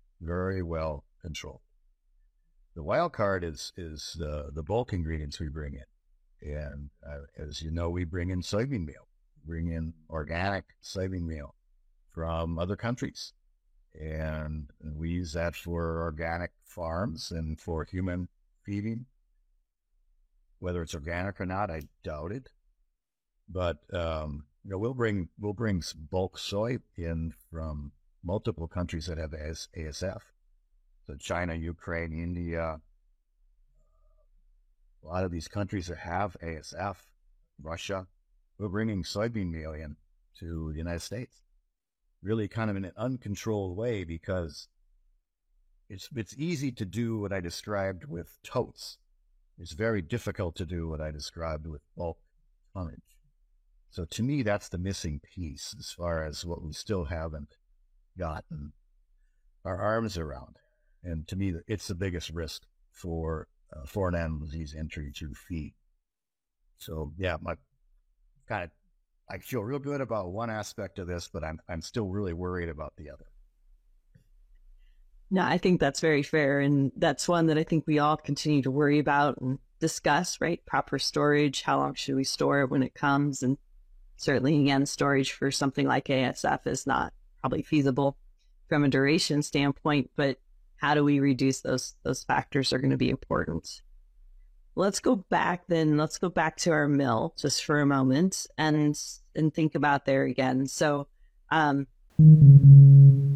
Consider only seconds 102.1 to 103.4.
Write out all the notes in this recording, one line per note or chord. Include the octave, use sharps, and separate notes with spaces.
D#3
C#3
C#3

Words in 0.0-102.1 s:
very well controlled. The wild card is is the the bulk ingredients we bring in, and uh, as you know, we bring in soybean meal, bring in organic soybean meal from other countries and we use that for organic farms and for human feeding. Whether it's organic or not, I doubt it. But um, you know, we'll bring we'll bring bulk soy in from multiple countries that have ASF. So China, Ukraine, India, a lot of these countries that have ASF, Russia. We're bringing soybean meal in to the United States really kind of in an uncontrolled way because it's it's easy to do what I described with totes. It's very difficult to do what I described with bulk tonnage. So to me, that's the missing piece as far as what we still haven't gotten our arms around. And to me, it's the biggest risk for uh, foreign animal disease entry to feed. So yeah, my kind of I feel real good about one aspect of this, but I'm I'm still really worried about the other. No, I think that's very fair. And that's one that I think we all continue to worry about and discuss, right? Proper storage. How long should we store it when it comes? And certainly again, storage for something like ASF is not probably feasible from a duration standpoint, but how do we reduce those, those factors are going to be important. Let's go back then. Let's go back to our mill just for a moment and, and think about there again. So, um,